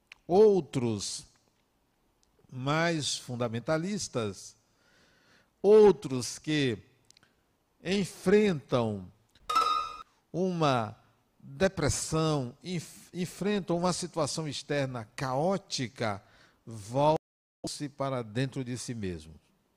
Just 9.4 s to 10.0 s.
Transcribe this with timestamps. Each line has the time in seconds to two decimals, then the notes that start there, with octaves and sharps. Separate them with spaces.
9.50 D#6
9.55 E6
9.61 D#6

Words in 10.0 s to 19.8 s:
uma depressão, enf enfrentam uma situação externa caótica, voltam-se para dentro de si mesmos.